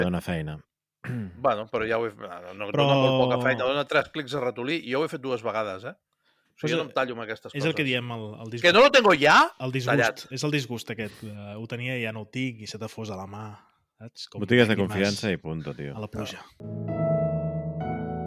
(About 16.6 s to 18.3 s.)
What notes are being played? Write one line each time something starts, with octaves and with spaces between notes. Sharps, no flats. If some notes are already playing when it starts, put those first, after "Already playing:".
Already playing: A2 E3 G#3
E2 D#3 A3 E5
E2 B2 A3 F#5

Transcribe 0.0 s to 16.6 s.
dona feina. Bueno, però ja ho he fet. No, Però- dona molt poca feina, dona tres clics a ratolí i jo ho he fet dues vegades, eh? O sigui, jo no em tallo amb aquestes És coses. el que diem, el, el disgust. Que no lo tengo ja? el disgust. tallat. És el disgust aquest. Uh, ho tenia i ja no ho tinc i se t'ha fos a la mà. Saps? Com Botigues de confiança i punto, tío. A la pluja.